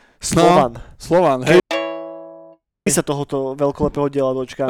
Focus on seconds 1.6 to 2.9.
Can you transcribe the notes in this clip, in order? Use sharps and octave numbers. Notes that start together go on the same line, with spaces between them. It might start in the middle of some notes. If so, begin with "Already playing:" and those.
E3 C#5